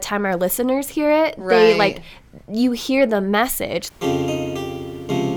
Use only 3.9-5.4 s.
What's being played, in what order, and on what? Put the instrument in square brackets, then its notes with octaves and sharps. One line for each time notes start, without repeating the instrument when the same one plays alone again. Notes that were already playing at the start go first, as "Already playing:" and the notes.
[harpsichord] F2 C#3 F3 G4
D#4
G4
C#2 C3 F3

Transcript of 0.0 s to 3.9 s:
time our listeners hear it, they like you hear the message